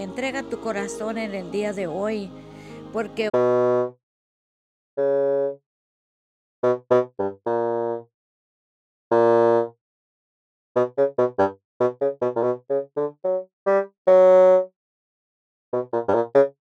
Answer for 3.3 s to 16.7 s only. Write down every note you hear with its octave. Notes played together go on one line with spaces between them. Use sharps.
B2
C#3
B2
B2
G2
A#2
A#2
B2
C#3
B2
G2
B2
C#3
B2
A#2
B2
C#3
D3
F#3
G3
F#3
B2
A#2
G2
A#2
C#3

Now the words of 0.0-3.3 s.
entrega tu corazón en el día de hoy, porque